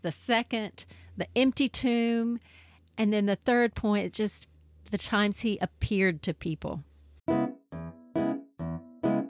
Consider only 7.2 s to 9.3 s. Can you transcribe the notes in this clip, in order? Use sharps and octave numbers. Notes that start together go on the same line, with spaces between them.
C#3 G#3 B3 E4
E2
C#3 G#3 B3 E4
E2
C#3 G#3 B3 E4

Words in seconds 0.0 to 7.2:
the second, the empty tomb, and then the third point, just the times he appeared to people.